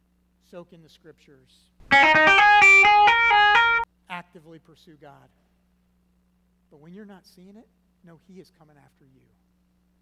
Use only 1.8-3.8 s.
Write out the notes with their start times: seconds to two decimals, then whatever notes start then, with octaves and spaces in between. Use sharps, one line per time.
1.92 C#4
2.03 D#4
2.15 D#4
2.27 G4
2.38 G#4
2.62 G4
2.85 G#4
3.07 A#4
3.30 G#4
3.55 A#4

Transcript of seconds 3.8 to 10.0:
actively pursue God. But when you're not seeing it, no, He is coming after you.